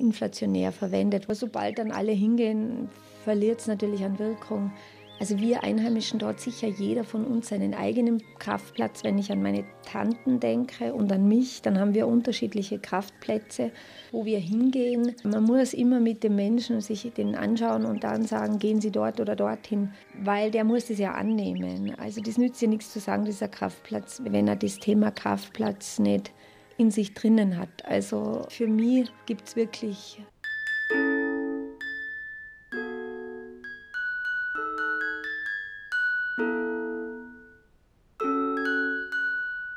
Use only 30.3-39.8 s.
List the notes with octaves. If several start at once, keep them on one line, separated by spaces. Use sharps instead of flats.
A6
A6
C#4 E4 A4 A6
A6
B3 F#4 A4 G#6
G#6
F#6
F#6
D#4 A4 E6
F#6
G#6
A6
G#6
F#6
B3 E4 A4
C#4 F#4 A4 E6
G#6
F#6
F#6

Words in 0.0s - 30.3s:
inflationär verwendet. Sobald dann alle hingehen, verliert es natürlich an Wirkung. Also wir Einheimischen dort sicher jeder von uns seinen eigenen Kraftplatz. Wenn ich an meine Tanten denke und an mich, dann haben wir unterschiedliche Kraftplätze, wo wir hingehen. Man muss immer mit dem Menschen sich den anschauen und dann sagen, gehen Sie dort oder dorthin, weil der muss das ja annehmen. Also das nützt ja nichts zu sagen, dieser Kraftplatz, wenn er das Thema Kraftplatz nicht in sich drinnen hat. Also für mich gibt es wirklich